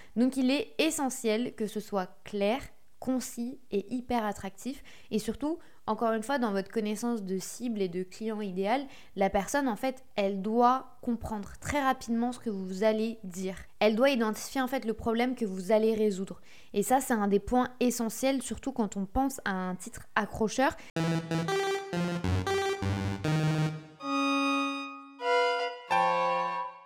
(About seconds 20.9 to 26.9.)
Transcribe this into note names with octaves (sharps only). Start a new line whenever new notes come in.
E3
E3
G4
F3
F#2
G4
G2
D#3
C#4 D#6
B4 F5
F3 C5 C#5 G5 A5 B5